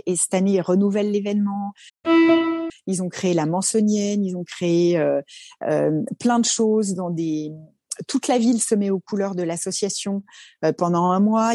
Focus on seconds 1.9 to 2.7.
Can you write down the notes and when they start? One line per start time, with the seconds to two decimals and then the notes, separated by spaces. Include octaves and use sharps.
2.06 E4